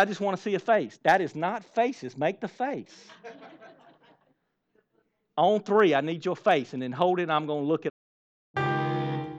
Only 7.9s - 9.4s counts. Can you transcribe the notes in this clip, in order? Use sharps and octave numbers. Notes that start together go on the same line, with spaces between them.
C#2 D#3 F4 G4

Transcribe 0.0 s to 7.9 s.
I just want to see a face. That is not faces. Make the face. On three, I need your face, and then hold it, I'm going to look at